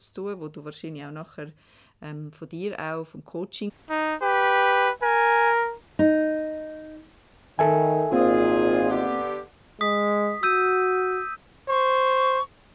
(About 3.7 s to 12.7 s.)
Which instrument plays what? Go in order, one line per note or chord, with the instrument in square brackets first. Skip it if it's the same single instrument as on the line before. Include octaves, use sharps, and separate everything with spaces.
[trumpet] D#4
[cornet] G4 [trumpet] B4
[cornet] A#4 [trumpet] G#5
[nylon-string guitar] D#4
[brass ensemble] D#3 [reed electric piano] A4 E5 G#5
[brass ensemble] G#1 F4 [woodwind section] A#2 G#4 [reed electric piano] A#3 C4
[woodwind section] D3 B3 G4
[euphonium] G#3 [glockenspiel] D#6 B6
[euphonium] F#4 [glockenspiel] E6 G6 D#7
[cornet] C5 [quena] C#6